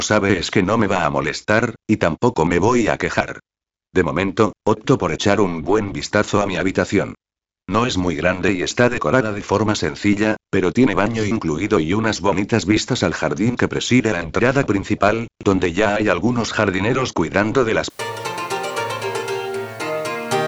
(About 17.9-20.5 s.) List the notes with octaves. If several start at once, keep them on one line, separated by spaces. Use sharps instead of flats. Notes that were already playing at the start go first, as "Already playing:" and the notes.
A2 A#4 D5
A#4
F3 A4 C5
F4 A4
F3 G4 A#4
A#4 D5
A2 A#4 D5
A4 C5
A#3 G4 A#4
F4 A4
A#3 G4 A#4
A2
D#3 F4 A4
A#3 F4
D#3 G4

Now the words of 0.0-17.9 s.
sabe es que no me va a molestar, y tampoco me voy a quejar. De momento, opto por echar un buen vistazo a mi habitación. No es muy grande y está decorada de forma sencilla, pero tiene baño incluido y unas bonitas vistas al jardín que preside la entrada principal, donde ya hay algunos jardineros cuidando de las